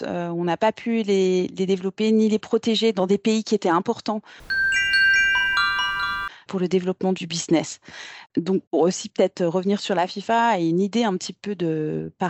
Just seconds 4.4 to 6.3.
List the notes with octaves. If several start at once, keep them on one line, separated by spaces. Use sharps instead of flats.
G6
B6 D7 F7
G6
B6 D7 F7
B5
D6 F6
B5
D6 F6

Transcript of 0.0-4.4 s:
on n'a pas pu les, les, développer ni les protéger dans des pays qui étaient importants